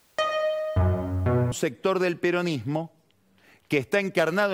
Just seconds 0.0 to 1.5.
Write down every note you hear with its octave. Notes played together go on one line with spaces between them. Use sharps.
D#5
F#2
B2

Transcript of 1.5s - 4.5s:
sector del peronismo que está encarnado